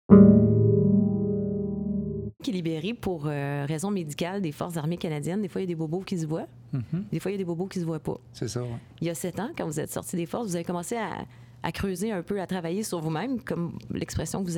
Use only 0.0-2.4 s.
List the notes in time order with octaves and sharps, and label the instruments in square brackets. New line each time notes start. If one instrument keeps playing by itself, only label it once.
[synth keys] D#2 A2 G3 G#3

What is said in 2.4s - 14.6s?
qui est libéré pour euh, raison médicale des Forces armées canadiennes, des fois, il y a des bobos qui se voient. Des fois, il y a des bobos qui se voient pas. C'est ça, ouais. Il y a sept ans, quand vous êtes sorti des Forces, vous avez commencé à, à creuser un peu, à travailler sur vous-même, comme l'expression que vous